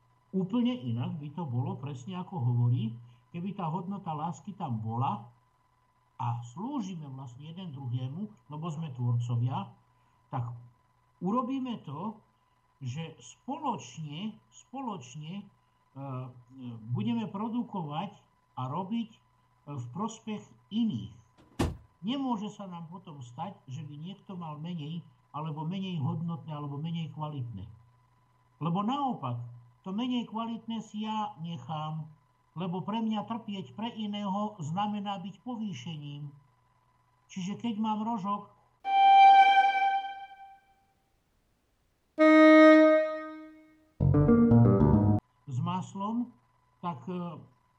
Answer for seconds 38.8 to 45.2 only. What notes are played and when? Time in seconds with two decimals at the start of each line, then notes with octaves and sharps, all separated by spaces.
38.91 G5
42.20 D#4
44.01 F#1
44.14 D3
44.28 A#3
44.51 A#2
44.65 G2
44.80 D2
44.93 G#2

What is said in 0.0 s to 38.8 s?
Úplne inak by to bolo, presne ako hovorí, keby tá hodnota lásky tam bola a slúžime vlastne jeden druhému, lebo sme tvorcovia, tak urobíme to, že spoločne, spoločne e, budeme produkovať a robiť v prospech iných. Nemôže sa nám potom stať, že by niekto mal menej alebo menej hodnotné, alebo menej kvalitné. Lebo naopak, to menej kvalitné si ja nechám, lebo pre mňa trpieť pre iného znamená byť povýšením. Čiže keď mám rožok